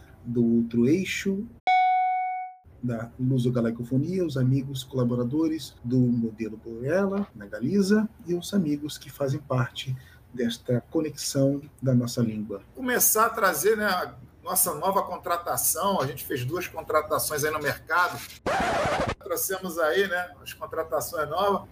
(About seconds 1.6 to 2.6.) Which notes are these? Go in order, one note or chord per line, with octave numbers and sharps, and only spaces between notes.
F#5